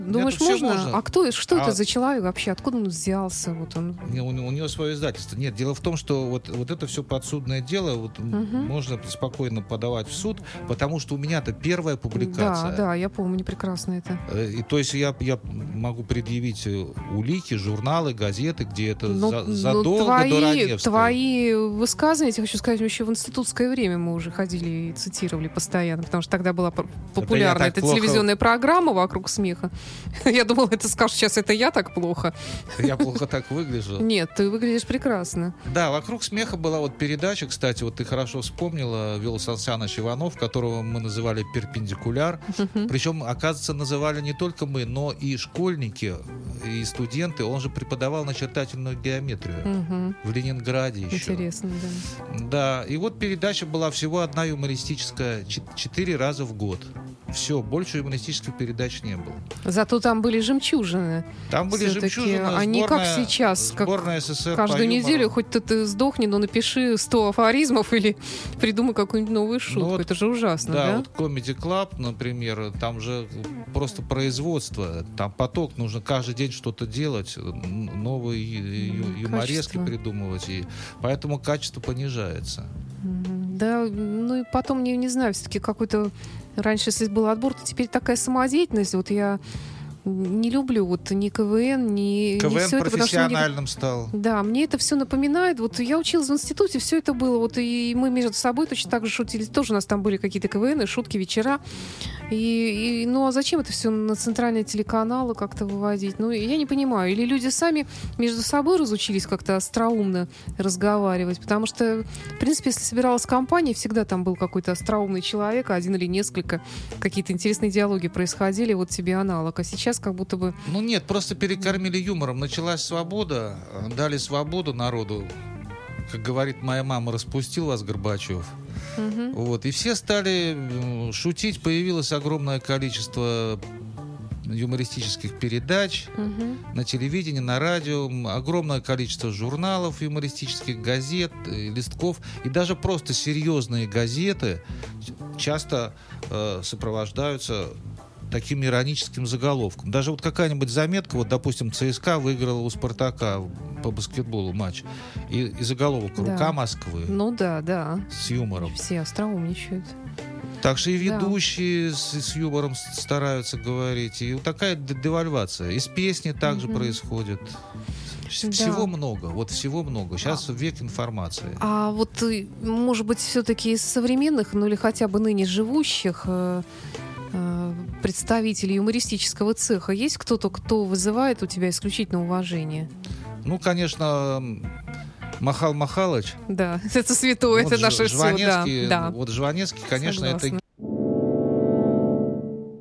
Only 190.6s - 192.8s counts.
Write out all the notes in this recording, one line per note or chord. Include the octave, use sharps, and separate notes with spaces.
F2 G#2 B2 D3 G#3 A3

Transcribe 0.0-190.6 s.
Думаешь, всё можно? можно. А кто, что А- это за человек вообще? Откуда он взялся? Вот он. У, у него свое издательство. Нет, дело в том, что вот, вот это все подсудное дело вот, м, можно спокойно подавать в суд, потому что у меня-то первая публикация. Да, да, я помню прекрасно это. Э, И, то есть я, я могу предъявить э, улики, журналы, газеты, где это Ну, за- ну, задолго до твои, Раневской. твои высказывания, я тебе хочу сказать, еще в институтское время мы уже ходили и цитировали постоянно, потому что тогда была популярна эта плохо- телевизионная программа «Вокруг смеха». Я думала, это скажешь, сейчас это я так плохо. Я плохо так выгляжу. Нет, ты выглядишь прекрасно. Да, вокруг смеха была вот передача, кстати, вот ты хорошо вспомнила, вел Сан Саныч Иванов, которого мы называли перпендикуляр. Причем, оказывается, называли не только мы, но и школьники, и студенты. Он же преподавал начертательную геометрию в Ленинграде еще. Интересно, да. Да, и вот передача была всего одна юмористическая, чет- четыре раза в год. Все, больше юмористических передач не было. Зато там были жемчужины. Там были жемчужины. они как сборная- сейчас, как СССР Каждую неделю, хоть ты, ты сдохни, но напиши 100 афоризмов или придумай какую-нибудь новую шутку. Ну вот, Это же ужасно, да? Да, вот Comedy Club, например, там же просто производство, там поток, нужно каждый день что-то делать, новые ю- юморески придумывать, и поэтому качество понижается. Мгм. Да, ну и потом, не, не знаю, все-таки какой-то Раньше, если был отбор, то теперь такая самодеятельность. Вот я не люблю вот ни КВН, ни, ни КВН все это, профессиональным стал. Да, мне это все напоминает. Вот я училась в институте, все это было. Вот и мы между собой точно так же шутили. Тоже у нас там были какие-то КВН, шутки, вечера. И, и- ну а зачем это все на центральные телеканалы как-то выводить? Ну, я не понимаю. Или люди сами между собой разучились как-то остроумно разговаривать? Потому что, в принципе, если собиралась компания, всегда там был какой-то остроумный человек, один или несколько, какие-то интересные диалоги происходили, вот тебе аналог. А сейчас как будто бы... Ну нет, просто перекормили юмором. Началась свобода, дали свободу народу. Как говорит моя мама, распустил вас Горбачев. Вот. И все стали шутить. Появилось огромное количество юмористических передач на телевидении, на радио, огромное количество журналов юмористических, газет, э, листков и даже просто серьезные газеты часто э, сопровождаются таким ироническим заголовком. Даже вот какая-нибудь заметка, вот, допустим, ЦСКА выиграла у Спартака по баскетболу матч, и, и заголовок Да. «Рука Москвы» Ну да, да. с юмором. Все остроумничают. Так что и Да. ведущие с, с юмором стараются говорить. И вот такая девальвация. И с песни также происходит. Вс- Да. Всего много. Вот всего много. Сейчас век информации. А вот, может быть, все-таки из современных, ну или хотя бы ныне живущих э, представителей юмористического цеха есть кто-то, кто вызывает у тебя исключительно уважение? Ну, конечно, Махал Махалыч. Да, это святое, вот это наше все. Да, Жванецкий. Вот Жванецкий, конечно, это Согласна.